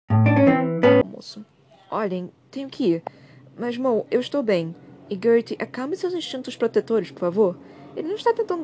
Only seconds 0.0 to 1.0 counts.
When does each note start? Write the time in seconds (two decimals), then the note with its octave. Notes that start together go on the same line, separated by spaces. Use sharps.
0.10 A2
0.26 D4
0.36 C#4
0.47 E3 C4
0.83 A2 B3 C#4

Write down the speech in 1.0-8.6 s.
o almoço. Olhem, tenho que ir. Mas, Mo, eu estou bem. E Gertie, acalme seus instintos protetores, por favor. Ele não está tentando